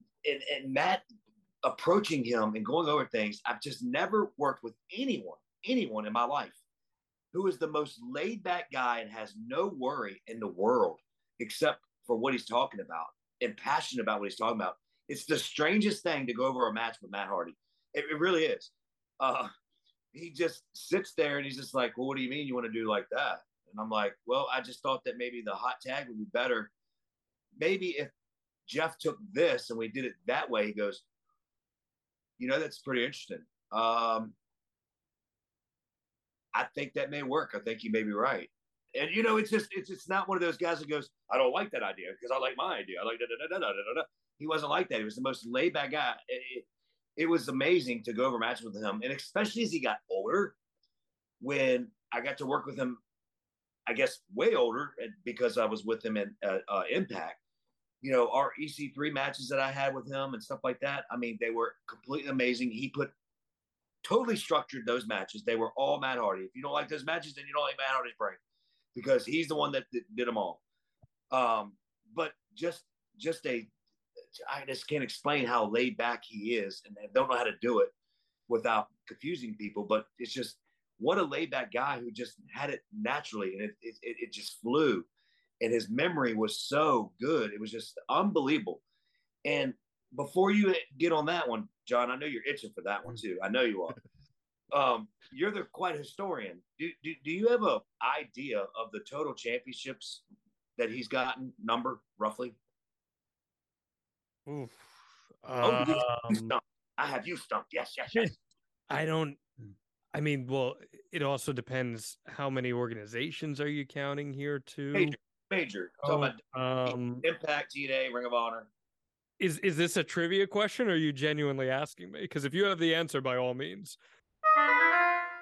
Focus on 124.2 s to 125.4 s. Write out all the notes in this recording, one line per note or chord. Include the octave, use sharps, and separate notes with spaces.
D#5
D4
B4
E4
F4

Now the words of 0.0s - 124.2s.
and, and Matt approaching him and going over things, I've just never worked with anyone, anyone in my life who is the most laid back guy and has no worry in the world except for what he's talking about and passionate about what he's talking about. It's the strangest thing to go over a match with Matt Hardy. It, it really is. Uh, he just sits there and he's just like, well, what do you mean you want to do like that? And I'm like, well, I just thought that maybe the hot tag would be better. Maybe if Jeff took this and we did it that way, he goes, you know, that's pretty interesting. Um, I think that may work. I think you may be right. And you know, it's just it's it's not one of those guys that goes, I don't like that idea because I like my idea. I like da da da da da da. He wasn't like that. He was the most laid back guy. It, it, it was amazing to go over matches with him, and especially as he got older. When I got to work with him, I guess way older because I was with him in uh, uh, Impact. You know, our EC3 matches that I had with him and stuff like that. I mean, they were completely amazing. He put totally structured those matches. They were all Matt Hardy. If you don't like those matches, then you don't like Matt Hardy's brain because he's the one that did them all. Um, but just just a I just can't explain how laid back he is, and I don't know how to do it without confusing people. But it's just what a laid back guy who just had it naturally, and it, it it just flew, and his memory was so good. It was just unbelievable. And before you get on that one, John, I know you're itching for that one too. I know you are. Um, you're the quite historian. Do, do, do you have a idea of the total championships that he's gotten number roughly? Oof. Oh, you, you stumped. I have you stumped. Yes, yes, yes. I don't. I mean, well, it also depends how many organizations are you counting here too. Major, major. Oh, Talking about um, Impact, TNA, Ring of Honor. is is this a trivia question, or are you genuinely asking me? Because if you have the answer, by all means.